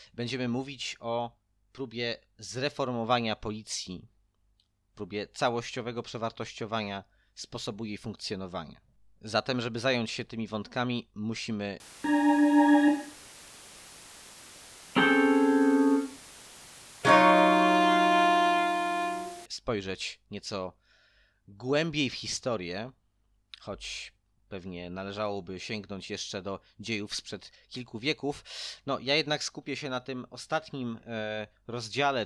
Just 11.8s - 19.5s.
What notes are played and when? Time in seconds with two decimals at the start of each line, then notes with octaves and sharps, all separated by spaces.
12.04 D4 G#5 A#5
14.96 C4 C#4 G#4 A4 G5
17.05 F#3 D#4 F4 C#5